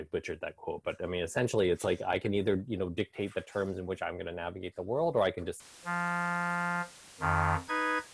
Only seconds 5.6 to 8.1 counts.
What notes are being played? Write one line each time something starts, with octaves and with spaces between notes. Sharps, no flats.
F3
F2 D#3
D#4 B4 G#6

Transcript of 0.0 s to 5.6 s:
i butchered that quote but i mean essentially it's like i can either you know dictate the terms in which i'm going to navigate the world or i can just